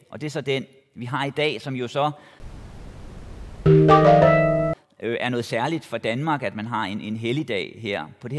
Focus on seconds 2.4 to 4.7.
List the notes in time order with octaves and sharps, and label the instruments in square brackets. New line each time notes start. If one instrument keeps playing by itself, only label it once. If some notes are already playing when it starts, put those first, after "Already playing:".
[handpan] D#3 [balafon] G4
[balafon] A4 G5 D6 [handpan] D#5
[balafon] F3 D5 F5
[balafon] C5 [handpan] E5